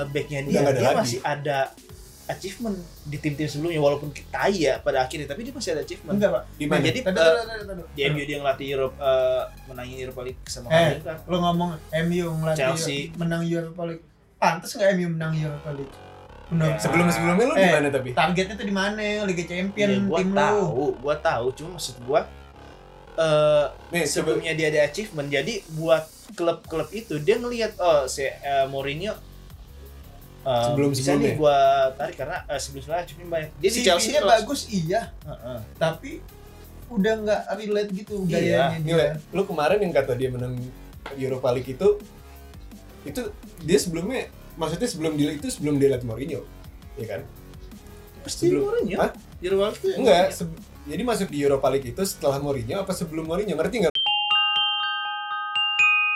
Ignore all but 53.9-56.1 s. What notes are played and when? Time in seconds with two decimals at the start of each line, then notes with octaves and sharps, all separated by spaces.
53.95 G7
54.06 G#5 F7
54.31 D#6 G6 F7
54.55 G#5 G7
54.80 D#6 G6
55.05 G#5
55.31 D#6 G6
55.56 G#5 F7
55.79 D#6 G6 D#7